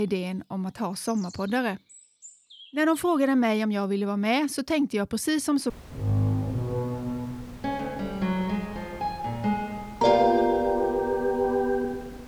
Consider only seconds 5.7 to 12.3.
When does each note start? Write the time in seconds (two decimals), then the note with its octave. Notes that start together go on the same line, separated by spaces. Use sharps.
5.94 G#1
6.53 B2
7.64 C#4
7.79 D2
7.99 G3
8.21 F#3
8.49 G#3
8.76 F3
9.01 G#5
9.24 A#2
9.44 G#3
10.01 A#3 B3 F4 G4 D5 A#5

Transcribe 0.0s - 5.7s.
idén om att ha sommarpoddare. När de frågade mig om jag ville vara med så tänkte jag precis som så